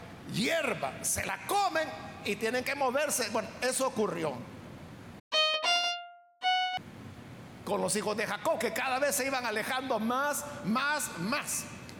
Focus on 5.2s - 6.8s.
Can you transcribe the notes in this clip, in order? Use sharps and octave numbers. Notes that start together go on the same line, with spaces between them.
D#5
F5
F#5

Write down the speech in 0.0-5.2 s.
hierba. Se la comen y tienen que moverse. Bueno, eso ocurrió